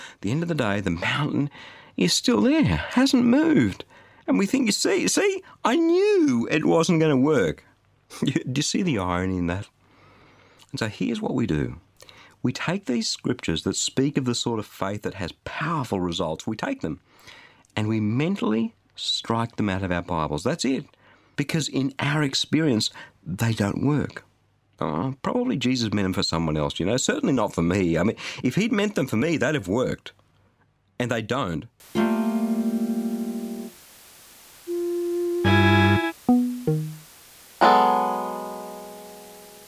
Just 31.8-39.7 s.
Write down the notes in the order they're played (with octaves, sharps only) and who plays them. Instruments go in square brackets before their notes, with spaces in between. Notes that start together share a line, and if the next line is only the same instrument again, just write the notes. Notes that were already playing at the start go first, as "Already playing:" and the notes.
[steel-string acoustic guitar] G3 A3 A#3 F4
[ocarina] F4
[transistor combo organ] G2 [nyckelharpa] E4 G#5
[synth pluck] B3
D#3
[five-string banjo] F#3 G#3 B3 A4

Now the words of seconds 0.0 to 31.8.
At the end of the day, the mountain is still there, hasn't moved. And we think, you see, see, I knew it wasn't going to work. Do you see the irony in that? And so here's what we do we take these scriptures that speak of the sort of faith that has powerful results, we take them and we mentally strike them out of our Bibles. That's it. Because in our experience, they don't work. Uh, probably Jesus meant them for someone else, you know, certainly not for me. I mean, if he'd meant them for me, they'd have worked. And they don't.